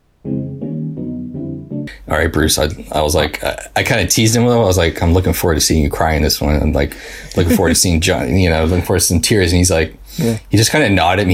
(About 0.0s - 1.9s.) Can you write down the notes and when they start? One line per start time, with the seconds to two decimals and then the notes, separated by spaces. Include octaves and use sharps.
0.25 F2 C#3 E3 G#3 C4
0.61 D#3 G3 A#3 C#4
0.97 F2 D3 F#3 B3 D#4
1.34 F2 D3 G3 C4 E4
1.70 C#3 F#3 A3 D4